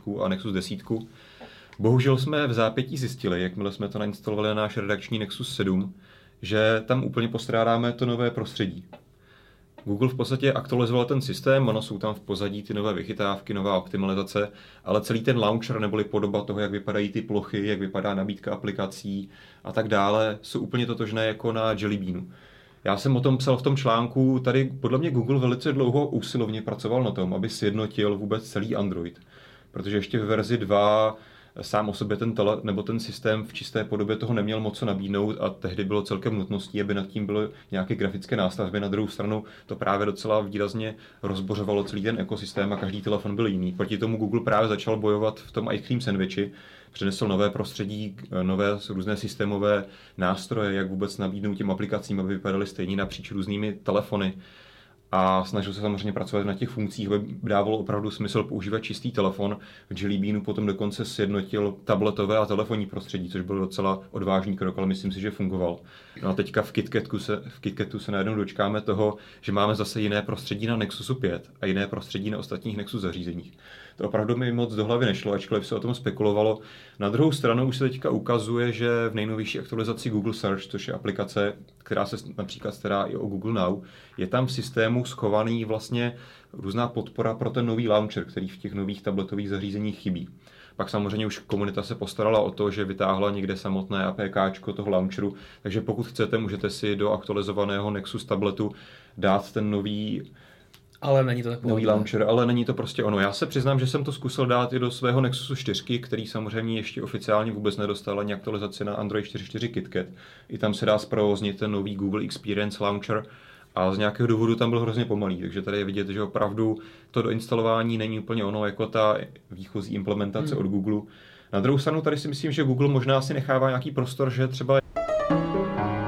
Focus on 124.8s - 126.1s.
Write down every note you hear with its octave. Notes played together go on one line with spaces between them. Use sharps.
E5
D#5
D5
E3 C#5
G3
G#2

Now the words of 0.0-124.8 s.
a Nexus 10. Bohužel jsme v zápětí zjistili, jakmile jsme to nainstalovali na náš redakční Nexus 7, že tam úplně postrádáme to nové prostředí. Google v podstatě aktualizoval ten systém, ono jsou tam v pozadí ty nové vychytávky, nová optimalizace, ale celý ten launcher neboli podoba toho, jak vypadají ty plochy, jak vypadá nabídka aplikací a tak dále, jsou úplně totožné jako na Jelly Beanu. Já jsem o tom psal v tom článku, tady podle mě Google velice dlouho úsilovně pracoval na tom, aby sjednotil vůbec celý Android. Protože ještě v verzi 2 sám o sobě ten tele, nebo ten systém v čisté podobě toho neměl moc co nabídnout a tehdy bylo celkem nutností, aby nad tím byly nějaké grafické nástavby. Na druhou stranu to právě docela výrazně rozbořovalo celý ten ekosystém a každý telefon byl jiný. Proti tomu Google právě začal bojovat v tom ice cream sandwichi, přinesl nové prostředí, nové různé systémové nástroje, jak vůbec nabídnout těm aplikacím, aby vypadaly stejně napříč různými telefony a snažil se samozřejmě pracovat na těch funkcích, aby dávalo opravdu smysl používat čistý telefon. V Jelly Beanu potom dokonce sjednotil tabletové a telefonní prostředí, což byl docela odvážný krok, ale myslím si, že fungoval. No a teďka v KitKatu se, v KitKatu se najednou dočkáme toho, že máme zase jiné prostředí na Nexusu 5 a jiné prostředí na ostatních Nexus zařízeních. To opravdu mi moc do hlavy nešlo, ačkoliv se o tom spekulovalo. Na druhou stranu už se teďka ukazuje, že v nejnovější aktualizaci Google Search, což je aplikace, která se například stará i o Google Now, je tam v systému schovaný vlastně různá podpora pro ten nový launcher, který v těch nových tabletových zařízeních chybí. Pak samozřejmě už komunita se postarala o to, že vytáhla někde samotné APK toho launcheru, takže pokud chcete, můžete si do aktualizovaného Nexus tabletu dát ten nový ale není to tak Nový launcher, ale není to prostě ono. Já se přiznám, že jsem to zkusil dát i do svého Nexusu 4, který samozřejmě ještě oficiálně vůbec nedostal ani aktualizaci na Android 4.4 KitKat. I tam se dá zprovoznit ten nový Google Experience Launcher, a z nějakého důvodu tam byl hrozně pomalý, takže tady je vidět, že opravdu to doinstalování není úplně ono jako ta výchozí implementace hmm. od Google. Na druhou stranu tady si myslím, že Google možná si nechává nějaký prostor, že třeba